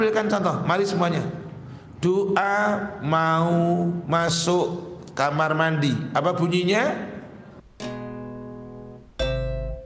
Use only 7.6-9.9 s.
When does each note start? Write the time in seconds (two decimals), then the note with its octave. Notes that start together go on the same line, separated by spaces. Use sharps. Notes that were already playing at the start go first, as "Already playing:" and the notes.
7.80 E2 B2 G#3
9.19 G#1 C3 C5 E5